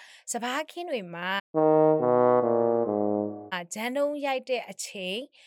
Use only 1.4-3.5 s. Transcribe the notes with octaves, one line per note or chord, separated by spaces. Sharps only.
D#3
B2
A#2
G#2